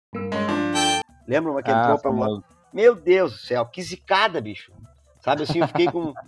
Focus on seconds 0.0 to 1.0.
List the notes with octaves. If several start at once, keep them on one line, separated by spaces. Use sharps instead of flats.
G2 A#3 E6
G#3 C#4
F3 D4
A4 G5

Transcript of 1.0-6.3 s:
Lembra uma que ah, entrou pra uma... Meu Deus do céu, que zicada, bicho. Sabe assim, eu fiquei com.